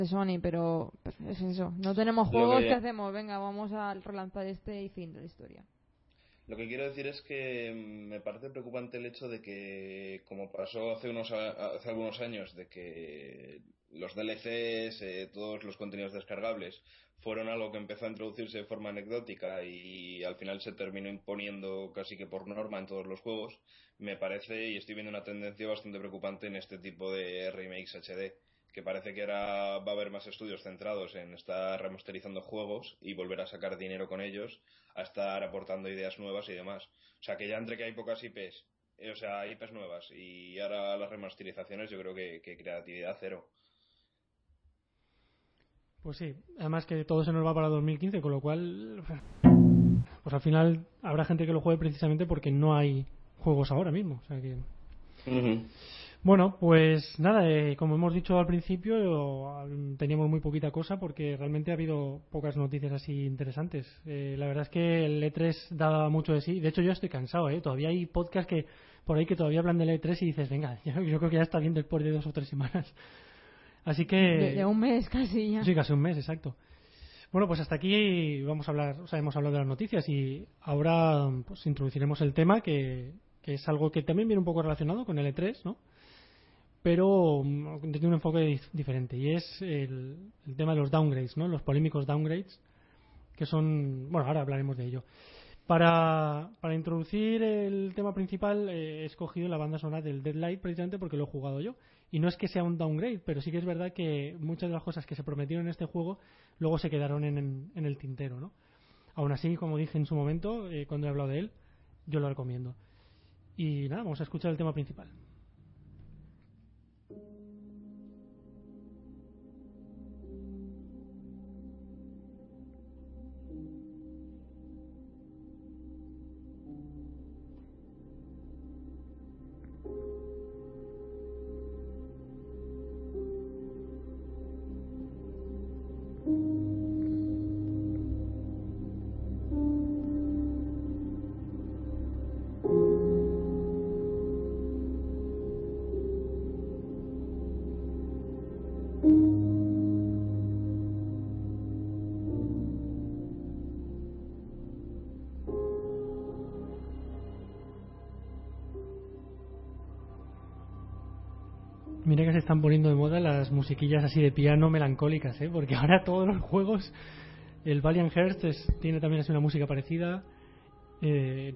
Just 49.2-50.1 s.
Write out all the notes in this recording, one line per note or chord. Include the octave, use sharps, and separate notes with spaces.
A#1 C3 F3 B3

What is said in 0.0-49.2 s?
de Sony, pero pues, es eso. No tenemos juegos, que- ¿qué hacemos? Venga, vamos a relanzar este y fin de la historia. Lo que quiero decir es que me parece preocupante el hecho de que, como pasó hace, unos, hace algunos años, de que los DLCs, eh, todos los contenidos descargables, fueron algo que empezó a introducirse de forma anecdótica y al final se terminó imponiendo casi que por norma en todos los juegos, me parece y estoy viendo una tendencia bastante preocupante en este tipo de remakes HD que parece que ahora va a haber más estudios centrados en estar remasterizando juegos y volver a sacar dinero con ellos, a estar aportando ideas nuevas y demás. O sea que ya entre que hay pocas IPs, eh, o sea, IPs nuevas y ahora las remasterizaciones, yo creo que, que creatividad cero. Pues sí, además que todo se nos va para 2015, con lo cual,